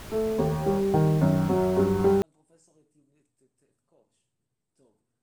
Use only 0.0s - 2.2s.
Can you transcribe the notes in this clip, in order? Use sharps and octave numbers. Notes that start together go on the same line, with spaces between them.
A3
D#2
G3
D#3
F#2
F#3
G2
G3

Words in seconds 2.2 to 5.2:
I'm professor at, at, at, at Koch. Tov,